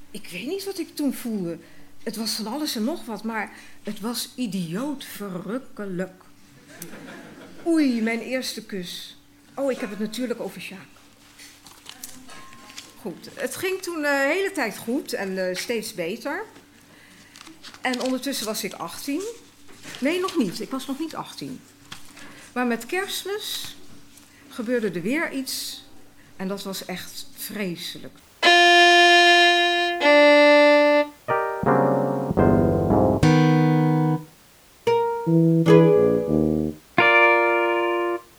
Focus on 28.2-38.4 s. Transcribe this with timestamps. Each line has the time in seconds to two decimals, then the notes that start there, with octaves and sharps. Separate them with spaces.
28.43 F4
30.01 D4
31.28 G4 A#4 D5 D#5
31.66 C#3 F#3 G3 A#3 C4 D4
32.37 G1 E2 G#3 F4 C5
32.90 C2 F2 G#2
33.23 D#3 B3
34.87 A#4
35.27 E3
35.66 E3 D4 G#4 B4
35.96 A#1
36.27 D#2
36.98 F4 A#4 D5